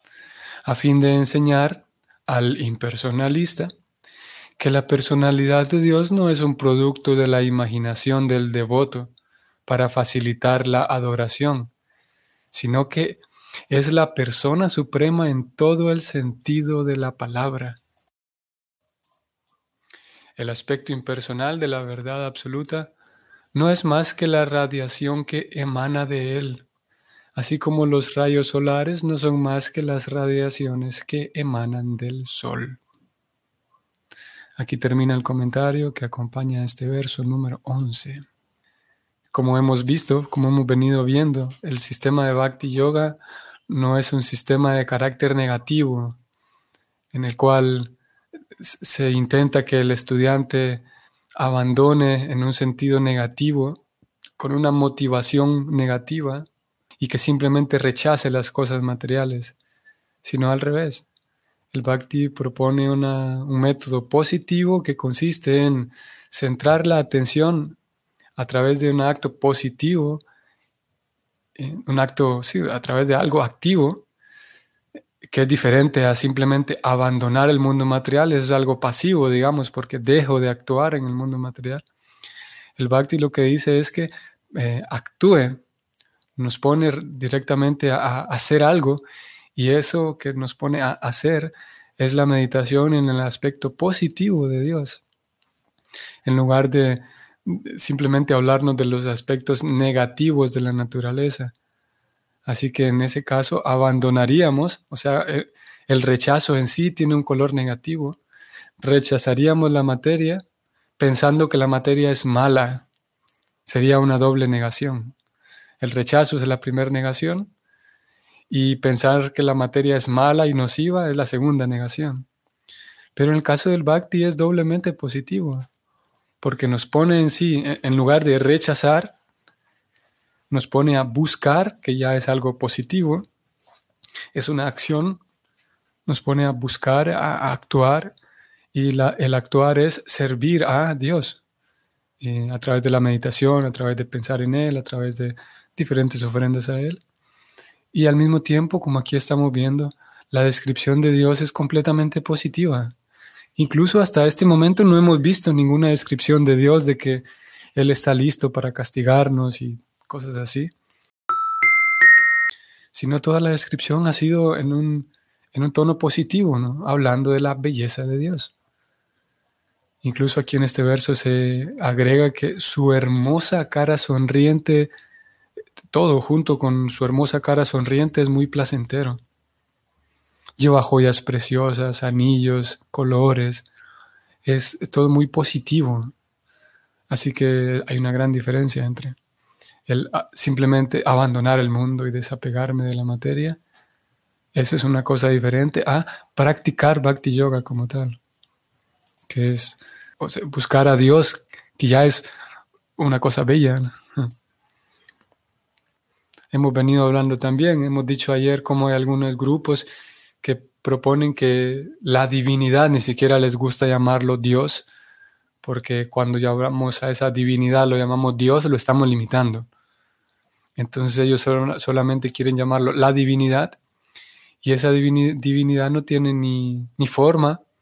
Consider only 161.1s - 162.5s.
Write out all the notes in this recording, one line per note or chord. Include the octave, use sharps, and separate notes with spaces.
E6
C7
A#6
A#6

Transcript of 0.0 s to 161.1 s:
a fin de enseñar al impersonalista que la personalidad de Dios no es un producto de la imaginación del devoto, para facilitar la adoración, sino que es la persona suprema en todo el sentido de la palabra. El aspecto impersonal de la verdad absoluta no es más que la radiación que emana de él, así como los rayos solares no son más que las radiaciones que emanan del sol. Aquí termina el comentario que acompaña este verso número 11 como hemos visto, como hemos venido viendo, el sistema de Bhakti Yoga no es un sistema de carácter negativo en el cual se intenta que el estudiante abandone en un sentido negativo, con una motivación negativa y que simplemente rechace las cosas materiales, sino al revés. El Bhakti propone un método positivo que consiste en centrar la atención a través de un acto positivo, eh, un acto, sí, a través de algo activo, que es diferente a simplemente abandonar el mundo material, es algo pasivo, digamos, porque dejo de actuar en el mundo material. El Bhakti lo que dice es que eh, actúe, nos pone directamente a, hacer algo y eso que nos pone a hacer es la meditación en el aspecto positivo de Dios. En lugar de simplemente hablarnos de los aspectos negativos de la naturaleza. Así que en ese caso abandonaríamos, o sea, eh, el rechazo en sí tiene un color negativo, rechazaríamos la materia pensando que la materia es mala. Sería una doble negación. El rechazo es la primera negación y pensar que la materia es mala y nociva es la segunda negación. Pero en el caso del bhakti es doblemente positivo porque nos pone en sí, en lugar de rechazar, nos pone a buscar, que ya es algo positivo, es una acción, nos pone a buscar, a, actuar, y el actuar es servir a Dios, a través de la meditación, a través de pensar en Él, a través de diferentes ofrendas a Él. Y al mismo tiempo, como aquí estamos viendo, la descripción de Dios es completamente positiva. Incluso hasta este momento no hemos visto ninguna descripción de Dios de que Él está listo para castigarnos y cosas así,